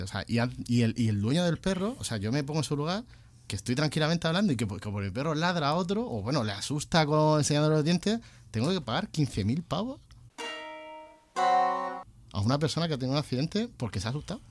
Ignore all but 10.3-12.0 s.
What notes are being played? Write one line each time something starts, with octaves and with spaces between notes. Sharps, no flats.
D#4 A#4 E5
F#3 C4 F#4 C5 F#5 B5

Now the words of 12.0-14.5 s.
a una persona que ha tenido un accidente porque se ha asustado.